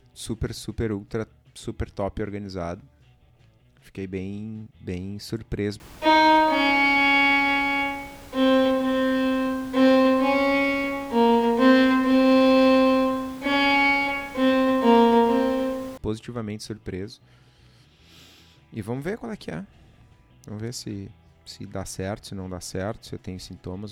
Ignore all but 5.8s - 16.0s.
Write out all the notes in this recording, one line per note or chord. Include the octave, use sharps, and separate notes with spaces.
D#4
C#4
C4
C4
C4
C#4
A#3
C4
C4
C#4
C4
A#3
C4